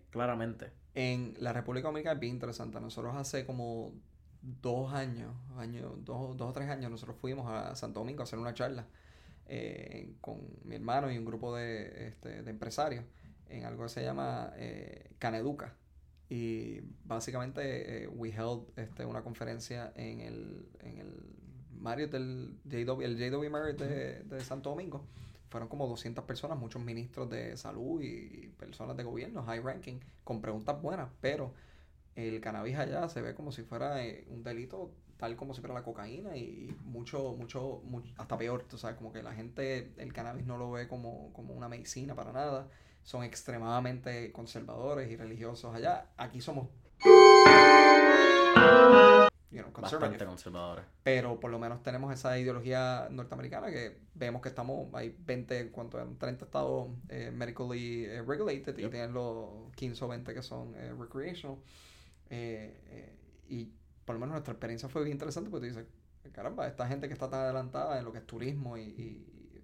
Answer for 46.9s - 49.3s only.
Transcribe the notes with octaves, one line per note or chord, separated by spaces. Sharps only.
F#4 G#4 A4 G5 C6 C#7
D4 D#4
F4 C#5
A#3 C4 B4 E5 F#6
G#3 D#5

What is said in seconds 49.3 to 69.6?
you know, Bastante conservadores. pero por lo menos tenemos esa ideología norteamericana que vemos que estamos, hay 20, ¿cuánto eran? 30 estados eh, medically eh, regulated y tienen los 15 o 20 que son eh, recreational. Eh, eh, y por lo menos nuestra experiencia fue bien interesante porque tú dices, caramba, esta gente que está tan adelantada en lo que es turismo y, y- y